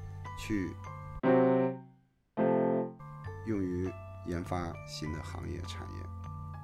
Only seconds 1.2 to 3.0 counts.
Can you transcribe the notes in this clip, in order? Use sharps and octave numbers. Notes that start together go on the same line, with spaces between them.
C3 F#3 C4 F#4
C3 F3 A3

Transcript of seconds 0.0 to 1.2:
去